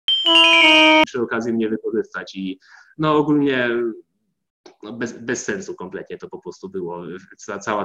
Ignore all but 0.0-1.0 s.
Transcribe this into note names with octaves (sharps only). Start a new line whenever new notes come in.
G7
E4 F#7
F7
D#7
D7
D#4 C#7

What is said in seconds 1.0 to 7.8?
przy okazji mnie wykorzystać i no ogólnie no bez, bez sensu kompletnie to po prostu było, cała